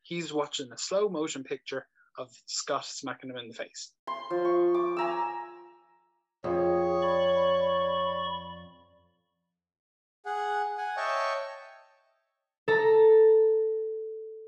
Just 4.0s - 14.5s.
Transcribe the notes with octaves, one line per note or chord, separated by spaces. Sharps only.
C6
F3
C#6
D6
G#5 A#5 E6
F2 G#4 C#5
D5 B5 C#6
G#4 F#5
F#5 G#5
C#5 D#5 E5 G5 A5 C#6
A4 A#5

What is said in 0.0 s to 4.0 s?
He's watching a slow motion picture of Scott smacking him in the face.